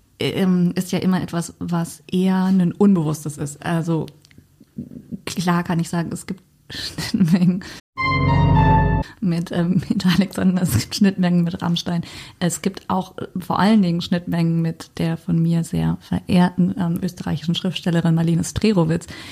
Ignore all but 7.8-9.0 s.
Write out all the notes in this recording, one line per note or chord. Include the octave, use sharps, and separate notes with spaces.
G#1 F#2 C#3 E3 C6
A#5
A5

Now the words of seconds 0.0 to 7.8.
ähm, ist ja immer etwas, was eher ein Unbewusstes ist. Also klar kann ich sagen, es gibt Schnittmengen